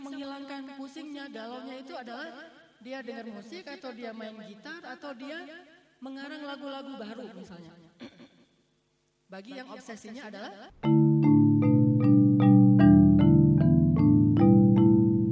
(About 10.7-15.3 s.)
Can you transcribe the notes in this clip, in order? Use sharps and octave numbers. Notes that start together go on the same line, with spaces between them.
D3 A3 E4
A2 A3 D4
B2 A3 D4
B2 G3 D4
B2 G3 D4
E2 E3 G3 D4
D3 A3 E4
E2 E3 B3
A2 A3 D4
B2 G3 E4
A2 A3 E4